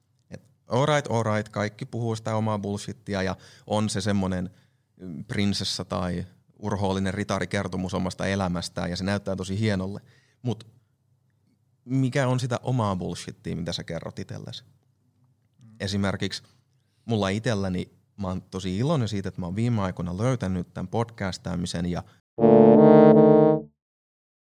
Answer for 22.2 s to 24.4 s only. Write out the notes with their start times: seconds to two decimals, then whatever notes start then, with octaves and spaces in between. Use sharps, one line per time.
22.39 D2 A#2 D3 A3
22.76 D#3
23.15 D#3